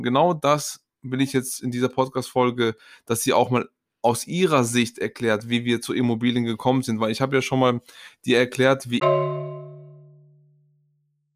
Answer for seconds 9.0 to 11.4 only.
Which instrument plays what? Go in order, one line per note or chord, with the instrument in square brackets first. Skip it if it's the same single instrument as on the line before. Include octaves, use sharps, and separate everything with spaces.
[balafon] D3 F#4 C#5 D#5 E5 C6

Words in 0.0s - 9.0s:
genau das will ich jetzt in dieser Podcast-Folge, dass sie auch mal aus ihrer Sicht erklärt, wie wir zu Immobilien gekommen sind, weil ich habe ja schon mal dir erklärt, wie